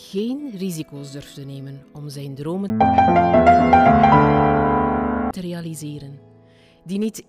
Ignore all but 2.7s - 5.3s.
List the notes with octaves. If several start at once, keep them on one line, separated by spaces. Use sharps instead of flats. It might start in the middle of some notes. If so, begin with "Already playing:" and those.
Already playing: A2
F2 G5
G5
F3
F5
E2 E5
F5
E2
G5
D2 F5
G5
D3 B5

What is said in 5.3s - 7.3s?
te realiseren. Die niet